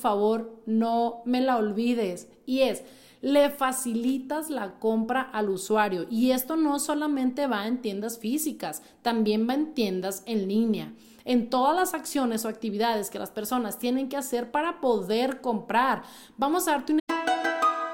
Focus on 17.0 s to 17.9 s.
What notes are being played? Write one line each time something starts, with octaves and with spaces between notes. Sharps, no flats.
E4 B5
F#5
E4 G5
D#6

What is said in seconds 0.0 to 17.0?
favor no me la olvides. Y es, le facilitas la compra al usuario. Y esto no solamente va en tiendas físicas, también va en tiendas en línea en todas las acciones o actividades que las personas tienen que hacer para poder comprar. Vamos a darte un